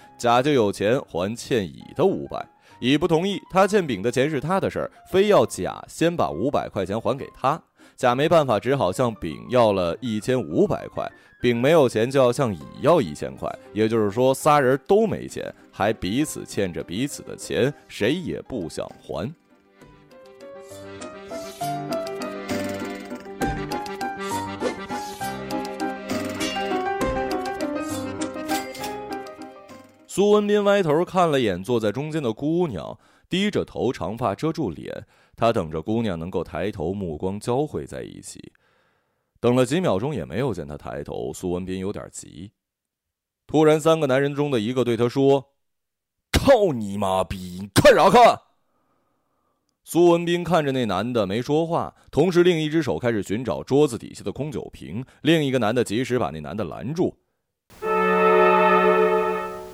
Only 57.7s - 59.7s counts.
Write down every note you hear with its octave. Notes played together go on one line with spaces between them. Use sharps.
F#3 A4 D#5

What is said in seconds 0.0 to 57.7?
甲就有钱还欠乙的五百。乙不同意，他欠丙的钱是他的事儿，非要甲先把五百块钱还给他。甲没办法，只好向丙要了一千五百块。丙没有钱，就要向乙要一千块。也就是说，仨人都没钱，还彼此欠着彼此的钱，谁也不想还。苏文斌歪头看了眼坐在中间的姑娘，低着头，长发遮住脸。他等着姑娘能够抬头，目光交汇在一起。等了几秒钟也没有见她抬头，苏文斌有点急。突然，三个男人中的一个对他说：“操你妈逼，你看啥看？”苏文斌看着那男的没说话，同时另一只手开始寻找桌子底下的空酒瓶。另一个男的及时把那男的拦住